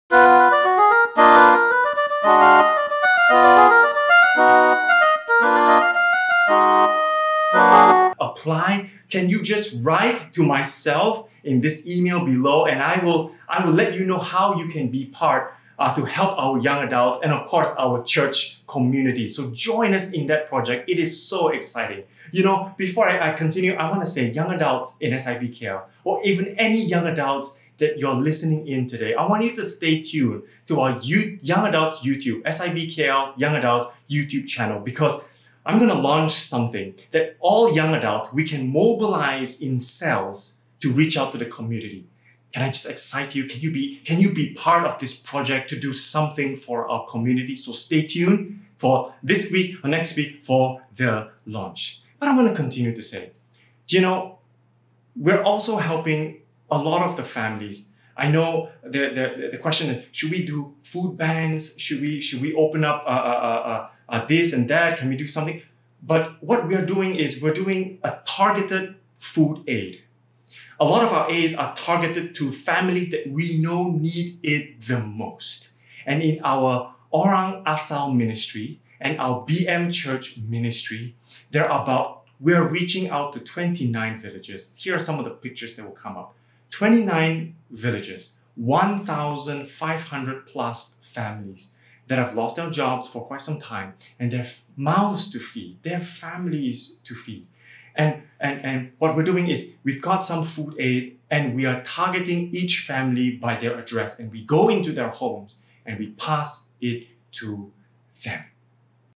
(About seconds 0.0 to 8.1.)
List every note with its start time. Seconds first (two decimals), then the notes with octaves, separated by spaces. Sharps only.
0.11 B3 F4 B4
0.39 B4
0.52 D5
0.64 F#4
0.78 G#4
0.91 A#4
1.17 A#3 D4 F4 D#5
1.35 B4
1.52 A#4
1.70 B4
1.85 D5
1.97 D5
2.10 D5
2.23 G#3 D4 F#4 D#5
2.41 F5
2.58 D#5
2.76 D5
2.91 D5
3.03 F#5
3.17 F5
3.29 B3 F4 D#5
3.44 D5
3.56 G#4
3.70 A#4
3.83 D5
3.95 D5
4.09 F5
4.22 F#5
4.36 B3 D#4 F#4
4.89 F5
5.01 D#5
5.29 A#4
5.41 A#3 D4 F4 B4
5.55 D5
5.68 D#5
5.81 F5
5.95 F5
6.12 F#5
6.29 F5
6.47 G#3 D#4 F#4 D#5
7.53 F#3 A#3 D4 F#4 B4
7.72 G#4
7.89 F#4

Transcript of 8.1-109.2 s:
apply, can you just write to myself in this email below and I will I will let you know how you can be part uh, to help our young adults and of course our church community. So join us in that project. It is so exciting. You know, before I, I continue, I want to say young adults in SIBKL or even any young adults that you're listening in today, I want you to stay tuned to our youth, Young Adults YouTube, SIBKL Young Adults YouTube channel because I'm going to launch something that all young adults, we can mobilize in cells to reach out to the community. Can I just excite you? Can you be can you be part of this project to do something for our community? So stay tuned for this week or next week for the launch. But I'm going to continue to say, do you know, we're also helping a lot of the families. I know the, the, the question is, should we do food banks? Should we, should we open up uh, uh, uh, uh, this and that? Can we do something? But what we are doing is we're doing a targeted food aid. A lot of our aids are targeted to families that we know need it the most. And in our Orang Asal ministry and our BM Church ministry, there are about, we're reaching out to 29 villages. Here are some of the pictures that will come up. 29 villages, 1,500 plus families that have lost their jobs for quite some time and have mouths to feed, their families to feed. And, and, and what we're doing is we've got some food aid and we are targeting each family by their address and we go into their homes and we pass it to them.